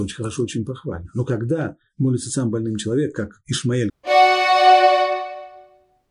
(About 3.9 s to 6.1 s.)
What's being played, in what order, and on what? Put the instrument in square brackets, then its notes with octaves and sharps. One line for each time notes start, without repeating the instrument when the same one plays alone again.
[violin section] F#4 D5 F#5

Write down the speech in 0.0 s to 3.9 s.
очень хорошо, очень похвально. Но когда молится сам больным человек, как Ишмаэль,